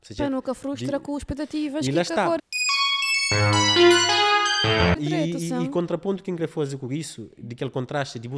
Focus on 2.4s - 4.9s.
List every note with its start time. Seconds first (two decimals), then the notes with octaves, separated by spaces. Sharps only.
2.52 D#7
2.69 C#6
3.02 E7
3.14 C#7
3.31 G#2
3.53 B5
3.76 F4
3.90 F#6
4.09 G#4
4.45 G6
4.64 A2
4.79 F2